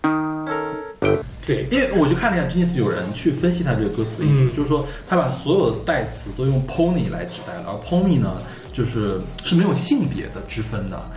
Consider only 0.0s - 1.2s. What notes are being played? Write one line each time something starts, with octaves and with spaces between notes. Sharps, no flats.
D#3 D#4
C#4 A4 A#4
G1 D3 A3 G5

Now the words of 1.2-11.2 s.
对，因为我去看了一下 Genius，有人去分析他这个歌词的意思，嗯。就是说他把所有的代词都用 pony 来指代了，而 pony 呢，就是是没有性别的之分的，